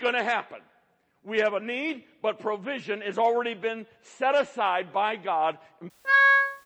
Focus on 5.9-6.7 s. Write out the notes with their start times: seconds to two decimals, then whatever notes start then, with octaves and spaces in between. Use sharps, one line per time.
6.07 C#5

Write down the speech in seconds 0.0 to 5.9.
going to happen. We have a need, but provision has already been set aside by God and